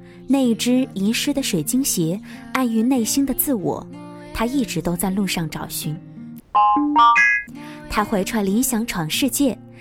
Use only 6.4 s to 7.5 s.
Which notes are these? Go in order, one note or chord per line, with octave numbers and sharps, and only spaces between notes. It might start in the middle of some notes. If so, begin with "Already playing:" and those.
G#5 C6
D4
A#5 D6
G#6 B6 C7 D#7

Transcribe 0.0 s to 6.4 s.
那一只遗失的水晶鞋，暗喻内心的自我。他一直都在路上找寻，